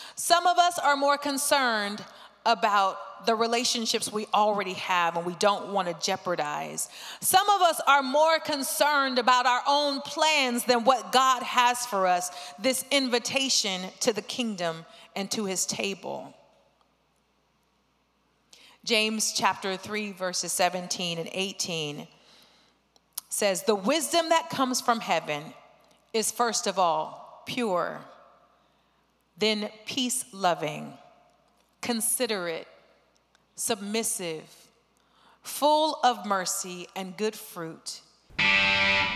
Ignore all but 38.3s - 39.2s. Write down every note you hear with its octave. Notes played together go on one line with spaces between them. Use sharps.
G3 D4